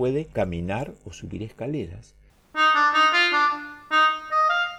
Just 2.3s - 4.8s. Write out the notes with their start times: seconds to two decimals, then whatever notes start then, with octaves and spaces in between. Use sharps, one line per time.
2.56 D#4
2.75 D4
2.94 D#4
3.13 F4
3.33 D4
3.91 D#4
4.31 D#5
4.49 F5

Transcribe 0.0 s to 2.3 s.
puede caminar o subir escaleras,